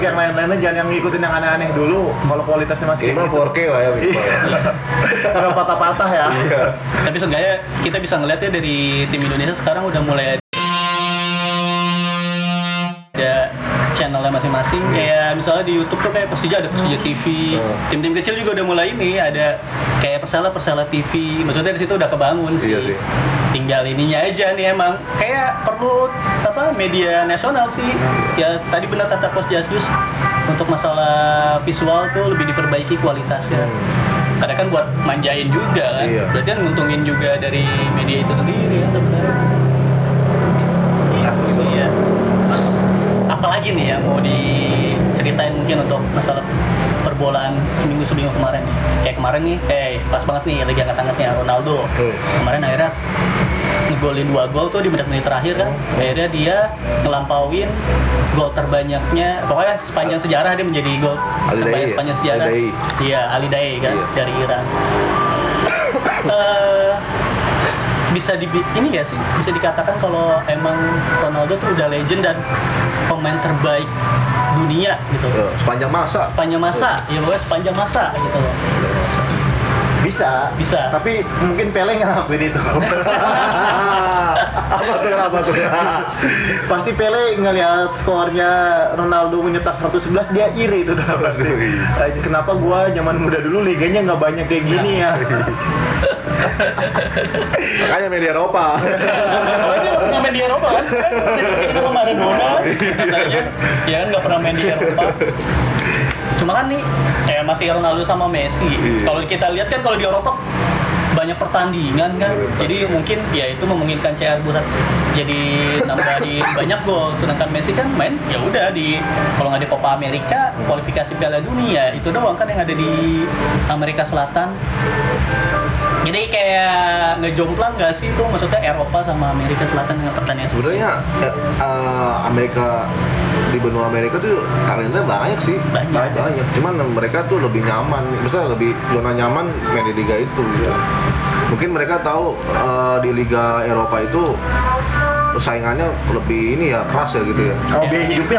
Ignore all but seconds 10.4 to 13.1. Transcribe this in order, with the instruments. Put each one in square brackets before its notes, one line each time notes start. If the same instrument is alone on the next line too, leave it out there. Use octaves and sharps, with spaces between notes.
[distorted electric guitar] F3 C5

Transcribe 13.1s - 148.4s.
ada channelnya masing-masing. Kayak misalnya di YouTube tuh kayak Persija ada Persija TV. Hmm. Tim-tim kecil juga udah mulai ini ada kayak Persela Persela TV. Maksudnya di situ udah kebangun sih. Iya sih. Tinggal ininya aja nih emang kayak perlu apa media nasional sih. Ya tadi benar kata Coach Jasdus untuk masalah visual tuh lebih diperbaiki kualitasnya. Karena kan buat manjain juga kan. Iya. Berarti kan nguntungin juga dari media itu sendiri ya sebenarnya. Iya. Terus apalagi nih yang mau diceritain mungkin untuk masalah perbolaan seminggu seminggu kemarin nih. Kayak kemarin nih, eh pas banget nih lagi angkat-angkatnya Ronaldo. Hmm. Kemarin akhirnya ngegolin dua gol tuh di menit-menit terakhir kan. Akhirnya dia ngelampauin gol terbanyaknya. Pokoknya sepanjang sejarah dia menjadi gol terbanyak ya? sepanjang sejarah. Iya, Ali Daei kan Iya. dari Iran. Eh, bisa di ini gak sih? Bisa dikatakan kalau emang Ronaldo tuh udah legend dan pemain terbaik dunia gitu. Eh, sepanjang masa. Sepanjang masa. Ya pokoknya sepanjang masa gitu. Loh Sepanjang masa. Bisa. Bisa. Tapi mungkin Pele nggak ngelakuin itu. apa tuh apa tuh Pasti Pele ngelihat skornya Ronaldo menyetak 111 dia iri itu dalam iya. Eh, Kenapa gua zaman muda dulu liganya nggak banyak kayak gini ya? makanya media Eropa soalnya dia pernah main di Eropa kan kita Maradona katanya ya kan nggak pernah main di Eropa cuma kan nih eh masih Ronaldo sama Messi. Iya. kalau kita lihat kan kalau di Eropa banyak pertandingan kan. Jadi mungkin ya itu memungkinkan CR buat jadi nambah di banyak gol. Sedangkan Messi kan main ya udah di kalau nggak di Copa Amerika kualifikasi Piala Dunia. Itu doang kan yang ada di Amerika Selatan. Jadi kayak ngejomplang nggak sih itu? Maksudnya Eropa sama Amerika Selatan dengan pertandingan sebenarnya eh, eh, Amerika di benua Amerika tuh talentnya banyak sih Banyak. banyak cuman mereka tuh lebih nyaman maksudnya lebih zona nyaman main di liga itu gitu. mungkin mereka tahu eh, di liga Eropa itu persaingannya lebih ini ya keras ya gitu ya. Oh, biaya hidupnya